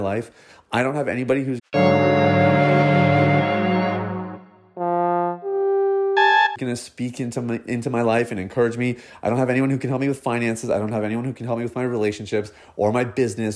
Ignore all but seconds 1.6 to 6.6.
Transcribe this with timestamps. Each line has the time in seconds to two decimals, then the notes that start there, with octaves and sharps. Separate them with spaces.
1.74 G#2 D3 F#3 C#5 F5
4.77 F3
5.44 G4
6.17 G#5 A5